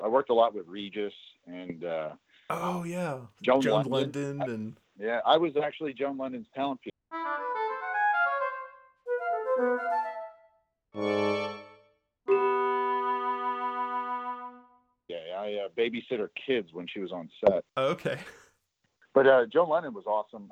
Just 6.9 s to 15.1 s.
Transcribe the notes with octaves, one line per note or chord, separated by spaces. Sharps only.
E4
D4
B4
A4
C5
F#5
G#5
F5
C#5
C5
B4
F5
A4
C5
B3
F5
A5
E5
G#2 A4 D5 C#6
B3 G4 E7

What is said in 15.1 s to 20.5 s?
I uh, babysit her kids when she was on set. Oh, okay. but uh, Joan Lunden was awesome.